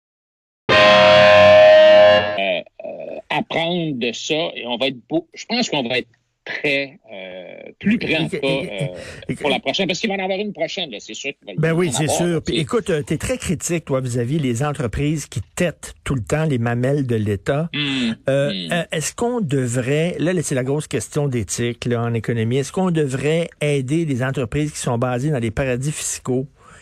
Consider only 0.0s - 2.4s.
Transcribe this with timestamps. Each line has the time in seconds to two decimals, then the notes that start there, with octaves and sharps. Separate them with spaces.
0.70 C5 D#5